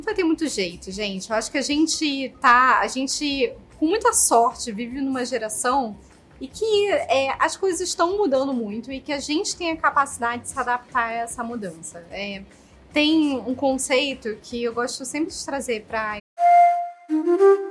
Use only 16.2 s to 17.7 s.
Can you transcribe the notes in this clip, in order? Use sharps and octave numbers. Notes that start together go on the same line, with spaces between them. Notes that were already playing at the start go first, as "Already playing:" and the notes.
F5
D#4
F4
G4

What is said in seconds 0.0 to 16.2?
vai ter muito jeito, gente. Eu acho que a gente tá. A gente, com muita sorte, vive numa geração e que é, as coisas estão mudando muito e que a gente tem a capacidade de se adaptar a essa mudança. É, tem um conceito que eu gosto sempre de trazer para